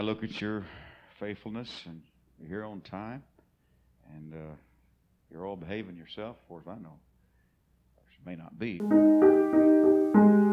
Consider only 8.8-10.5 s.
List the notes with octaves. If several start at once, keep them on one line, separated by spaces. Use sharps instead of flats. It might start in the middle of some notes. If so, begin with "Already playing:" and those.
Already playing: G#3
D#4
G4
D#4
G4
G#3